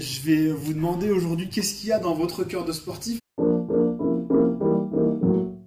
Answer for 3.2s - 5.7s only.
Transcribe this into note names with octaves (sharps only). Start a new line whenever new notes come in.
F3 A#3 D4
F3 A#3 D4
C3 F3 A#3 C#4 E4
C3 F3 A#3 C#4 E4
E3 G3 A#3 D#4
E3 G3 A#3 D#4
A2 F#3 A#3